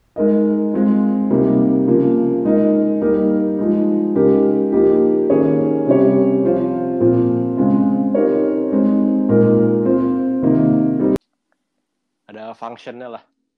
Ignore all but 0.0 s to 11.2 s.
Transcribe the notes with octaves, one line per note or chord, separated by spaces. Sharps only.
G#3 D#4 A#4 D#5
G#3 C4 F4
C3 G3 A#3 D#4 G4
C#3 F3 A#3
G#3 D#4 A#4 D#5
G3 A#3 D#4 G4 A#4
F3 G#3 D#4
C#3 G#3 D#4 G4 A#4
F3 A#3 D#4 G4
D#3 A#3 C#4 G#4 C#5
C3 G3 C#4 G4 C#5
F3 C4 F4 C5
A#2 F3 C4
C#3 G#3 C4 F4
C4 D#4 G4 A#4 C#5
G#3 C4 D#4
A#2 G#3 D#4 A#4
C4 F4 C5
C3 D#3 A#3 D#4
G3 C4 D#4